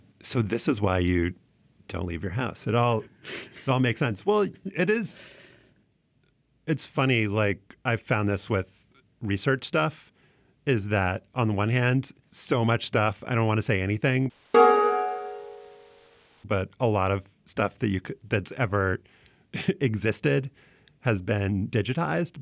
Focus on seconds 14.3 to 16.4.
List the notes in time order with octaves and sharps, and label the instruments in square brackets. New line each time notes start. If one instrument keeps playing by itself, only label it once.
[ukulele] G#4 A#4 C#5 F#5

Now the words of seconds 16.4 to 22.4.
but a lot of stuff that you could, that's ever existed has been digitized.